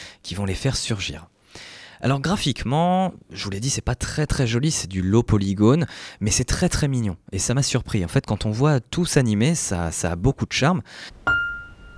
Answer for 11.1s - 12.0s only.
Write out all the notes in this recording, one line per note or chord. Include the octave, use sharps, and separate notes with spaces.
F6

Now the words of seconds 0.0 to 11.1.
qui vont les faire surgir. Alors graphiquement, je vous l'ai dit, c'est pas très très joli, c'est du low polygone, mais c'est très très mignon. Et ça m'a surpris. En fait, quand on voit tout s'animer, ça, ça, a beaucoup de charme.